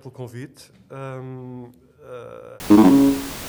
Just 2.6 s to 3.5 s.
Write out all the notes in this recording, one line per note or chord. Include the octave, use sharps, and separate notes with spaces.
G#2
A2
F#2
C#3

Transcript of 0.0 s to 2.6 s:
pelo convite. Hum, eh,